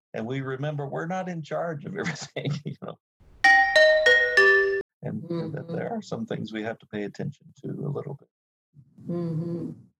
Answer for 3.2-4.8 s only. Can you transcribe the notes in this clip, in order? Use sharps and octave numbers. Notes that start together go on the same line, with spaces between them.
G5 A#6
D#5
B4 A#6
G4 A6